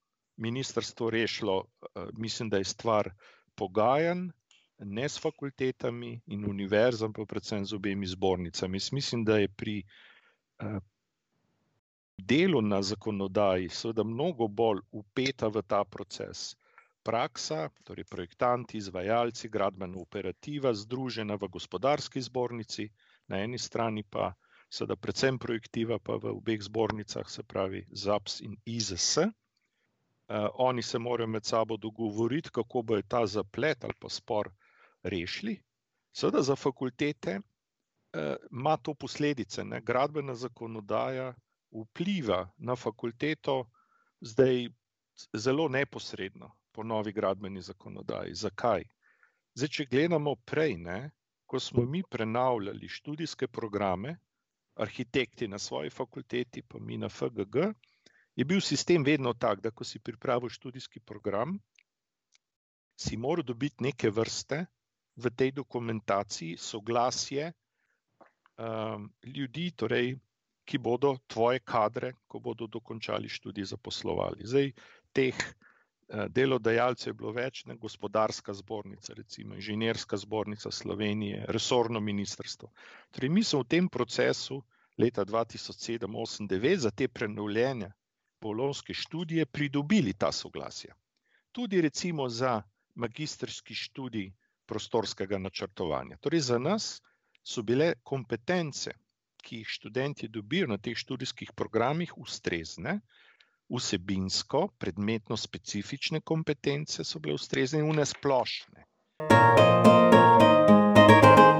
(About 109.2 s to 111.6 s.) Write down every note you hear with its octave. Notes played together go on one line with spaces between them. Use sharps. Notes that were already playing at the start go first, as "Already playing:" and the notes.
Already playing: D#3
A#2 A#4 C#5
F3 C5 D#5
A#3 C5 D#5
A#2 A#4 C#5
D#3 C5 D#5
G#3
D#4 C5 D#5
A#4 C#5
D#3 G#4 C5
G#4 C5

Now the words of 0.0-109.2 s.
ministrstvo rešilo, uh, mislim, da je stvar pogajanj, ne s fakultetami in univerzami, pa predvsem z obemi zbornicami. Jaz mislim, da je pri uh, delu na zakonodaji seveda mnogo bolj upeta v ta proces praksa, torej projektanti, izvajalci, gradbena operativa, združena v gospodarski zbornici, na eni strani pa seveda predvsem projektiva, pa v obeh zbornicah, se pravi ZAPS in IZS. Uh, oni se morajo med sabo dogovoriti, kako bo ta zaplet ali pa spor uh, rešili. Seveda za fakultete eh, ima to posledice. Ne? Gradbena zakonodaja vpliva na fakulteto zdaj zelo neposredno po novi gradbeni zakonodaji. Zakaj? Zdaj, če gledamo prej, ne? ko smo mi prenavljali študijske programe, arhitekti na svoji fakulteti, pa mi na FGG, je bil sistem vedno tak, da ko si pripravil študijski program, si moral dobiti neke vrste v tej dokumentaciji soglasje um, ljudi, torej, ki bodo tvoje kadre, ko bodo dokončali študij, zaposlovali. Zdaj, teh uh, delodajalcev je bilo več, ne gospodarska zbornica, recimo inženirska zbornica Slovenije, resorno ministrstvo. Torej, mi smo v tem procesu leta 2007-2008 za te prenovljenja bolonske študije pridobili ta soglasja. Tudi recimo za magistrski študij prostorskega načrtovanja. Torej, za nas so bile kompetence, ki jih študenti dobijo na teh študijskih programih, ustrezne, vsebinsko, predmetno specifične kompetence so bile ustrezne in nesplošne,